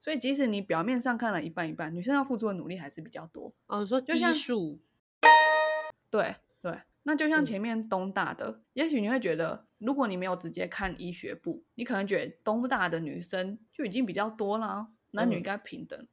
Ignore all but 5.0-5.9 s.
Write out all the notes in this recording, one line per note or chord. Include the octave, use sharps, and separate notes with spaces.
D#5 A#5